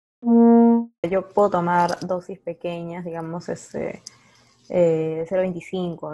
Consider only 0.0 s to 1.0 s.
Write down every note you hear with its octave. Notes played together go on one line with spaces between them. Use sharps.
A#3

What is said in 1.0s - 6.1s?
yo puedo tomar dosis pequeñas, digamos, este, eh, 0.25,